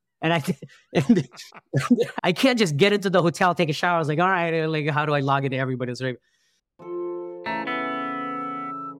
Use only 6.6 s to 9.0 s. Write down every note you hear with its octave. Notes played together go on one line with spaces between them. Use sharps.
F3 A4
C#3 E3 A3 A#5
B3 E6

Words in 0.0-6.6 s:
And I, and I can't just get into the hotel, take a shower. I was like, all right, uh, like, how do I log into everybody's Raymond?